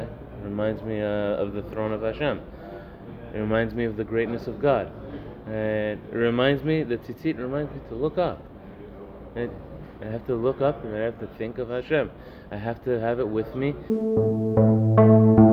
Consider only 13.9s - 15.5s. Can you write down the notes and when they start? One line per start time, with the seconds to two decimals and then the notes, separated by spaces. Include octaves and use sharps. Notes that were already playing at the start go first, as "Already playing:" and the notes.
Already playing: A3
14.17 A2
14.57 A2
14.98 A3
15.38 A2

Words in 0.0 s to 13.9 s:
It reminds me uh, of the throne of Hashem. It reminds me of the greatness of God. And it reminds me, the tzitzit reminds me to look up. And I have to look up and I have to think of Hashem. I have to have it with me